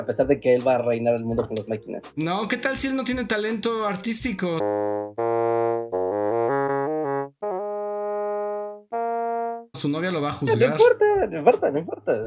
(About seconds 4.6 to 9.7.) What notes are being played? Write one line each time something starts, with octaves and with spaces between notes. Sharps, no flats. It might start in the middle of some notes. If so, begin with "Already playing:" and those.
Already playing: G#2
A#2
F#2
G#2
A#2
C#3
C#3
D#3
C#3
G#3
F#3
G#3
A#3